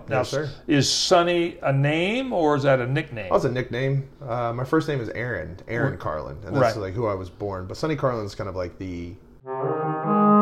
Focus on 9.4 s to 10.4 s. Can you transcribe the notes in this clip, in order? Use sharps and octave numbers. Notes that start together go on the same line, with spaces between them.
C3
D#3
D#3
G#3